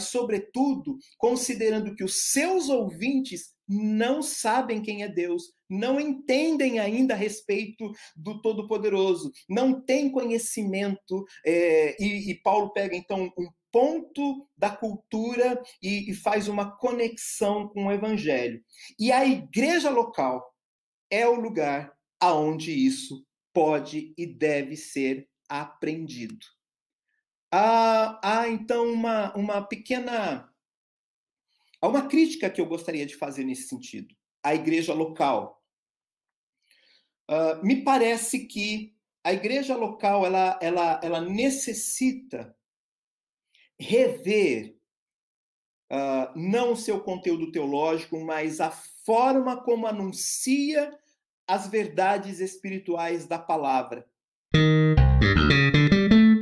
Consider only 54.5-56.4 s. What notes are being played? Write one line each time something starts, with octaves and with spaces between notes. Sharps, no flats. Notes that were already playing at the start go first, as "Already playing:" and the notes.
D#3
C2
G2
D2
C#3
D3
G3
A3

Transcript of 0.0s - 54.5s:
sobretudo considerando que os seus ouvintes não sabem quem é Deus, não entendem ainda a respeito do Todo-Poderoso, não têm conhecimento. É, e, e Paulo pega então um ponto da cultura e, e faz uma conexão com o evangelho. E a igreja local é o lugar aonde isso pode e deve ser aprendido. Há, há então uma, uma pequena. Há uma crítica que eu gostaria de fazer nesse sentido. A igreja local. Uh, me parece que a igreja local ela, ela, ela necessita rever uh, não o seu conteúdo teológico, mas a forma como anuncia as verdades espirituais da palavra,